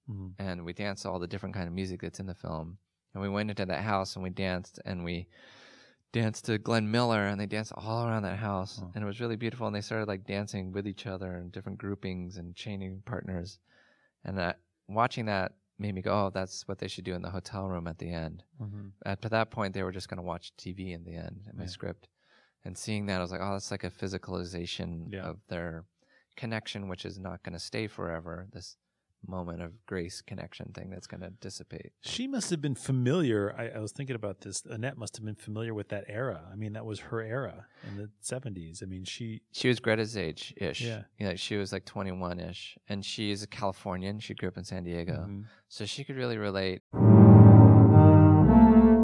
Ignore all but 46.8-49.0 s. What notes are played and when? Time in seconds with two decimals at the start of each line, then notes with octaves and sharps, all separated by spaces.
46.95 F#2 A2 D#3 G3
47.88 G2 D#3
48.44 C2 A3 A#3